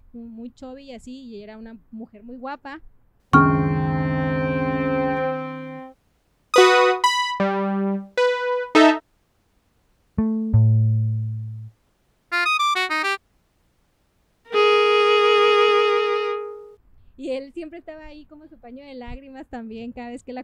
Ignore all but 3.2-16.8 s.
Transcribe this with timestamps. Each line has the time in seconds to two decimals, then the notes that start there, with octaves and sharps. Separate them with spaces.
3.33 C#2 F#2 D#3 C4 D4 G5 C#6 F6
6.54 F#4 B4 D#6
7.04 B5
7.40 G3
8.17 B4
8.75 D#4 A4 E5
10.18 A3
10.54 A2
12.32 F4
12.46 D#6
12.59 D6
12.76 F#4
12.90 D#4
13.04 G4
14.50 G#4 A#4